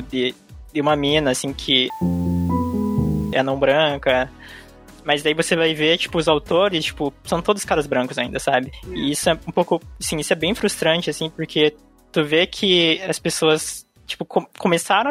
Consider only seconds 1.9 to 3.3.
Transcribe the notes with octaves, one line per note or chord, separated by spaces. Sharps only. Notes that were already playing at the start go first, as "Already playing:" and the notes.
Already playing: A5
F2
F2
B3 B5
G#3
D#2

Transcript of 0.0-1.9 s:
de, de uma mina, assim, que